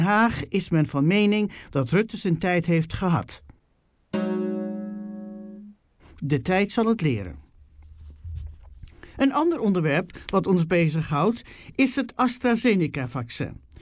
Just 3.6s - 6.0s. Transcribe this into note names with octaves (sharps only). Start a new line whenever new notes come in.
F#3 G#3 D#4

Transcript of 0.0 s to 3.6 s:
Haag is men van mening dat Rutte zijn tijd heeft gehad.